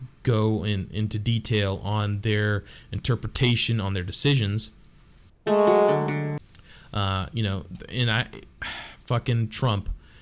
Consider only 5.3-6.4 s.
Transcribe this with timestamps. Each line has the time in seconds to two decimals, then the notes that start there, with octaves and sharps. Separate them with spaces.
5.47 G#3 A3
5.67 F#3
5.88 D3
6.08 D3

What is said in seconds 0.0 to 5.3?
go in, into detail on their interpretation on their decisions.